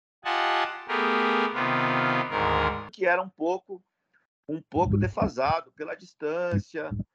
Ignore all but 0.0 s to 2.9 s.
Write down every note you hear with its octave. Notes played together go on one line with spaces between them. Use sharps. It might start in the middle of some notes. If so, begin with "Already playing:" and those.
F4 G4 D#5 F#5 G#5 A5
A3 B3 G4 G#4 A#4
C3 D#3 B3 F4
D2 G#2 D#3 A#4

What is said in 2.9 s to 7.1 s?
que era um pouco um pouco defasado pela distância,